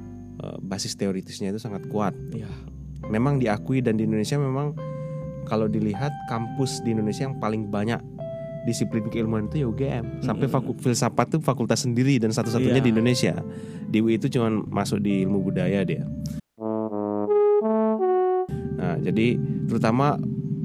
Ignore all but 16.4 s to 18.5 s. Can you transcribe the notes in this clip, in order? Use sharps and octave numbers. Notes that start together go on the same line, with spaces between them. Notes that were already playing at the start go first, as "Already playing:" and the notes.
A2
G#2
G#4
A3
F#4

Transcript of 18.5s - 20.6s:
Nah, jadi terutama